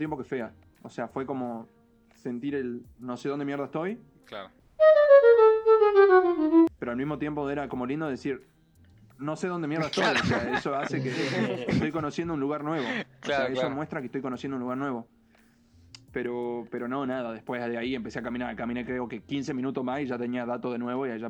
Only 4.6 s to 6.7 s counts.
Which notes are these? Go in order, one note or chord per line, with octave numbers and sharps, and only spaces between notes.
D#5
D5
C#5
A#4
A4
A4
G#4
G4
F#4
F4
D#4
E4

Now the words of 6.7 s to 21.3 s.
pero al mismo tiempo era como lindo decir, no sé dónde mierda estoy. O sea, eso hace que estoy conociendo un lugar nuevo. O sea, Claro, eso muestra que estoy conociendo un lugar nuevo. Pero, pero no, nada, después de ahí empecé a caminar. Caminé creo que 15 minutos más y ya tenía datos de nuevo y ahí ya